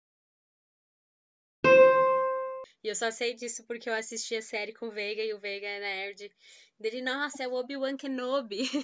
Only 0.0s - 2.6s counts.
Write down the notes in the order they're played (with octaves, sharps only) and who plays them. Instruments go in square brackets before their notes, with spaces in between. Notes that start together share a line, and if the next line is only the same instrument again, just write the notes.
[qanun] C5